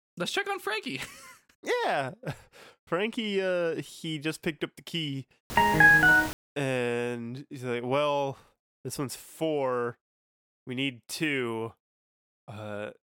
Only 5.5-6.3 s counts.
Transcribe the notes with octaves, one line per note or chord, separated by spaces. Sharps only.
G#3 A#5
D#3
G#5
D#3
F#5
D#4